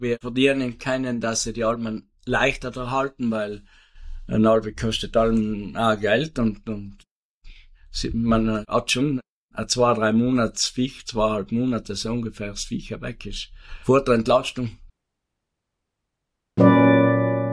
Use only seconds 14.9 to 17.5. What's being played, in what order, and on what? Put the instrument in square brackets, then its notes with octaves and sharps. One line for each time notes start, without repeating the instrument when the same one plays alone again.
[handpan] A#2 F#3 C#4 B4 D5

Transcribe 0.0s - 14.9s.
wir verdienen keinen, dass sie die Almen leichter erhalten, weil ein Albe kostet allen auch Geld und, und man hat schon zwei, drei Monats Viech, zweieinhalb Monate so ungefähr das Viech weg ist. Vor der Entlastung,